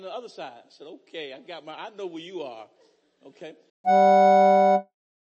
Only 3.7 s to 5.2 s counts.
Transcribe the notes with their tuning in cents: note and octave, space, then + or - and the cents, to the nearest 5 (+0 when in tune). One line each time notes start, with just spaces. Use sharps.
G3 +0 F#5 +0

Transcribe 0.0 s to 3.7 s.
the other side. I said, okay, I got my, I know where you are. Okay.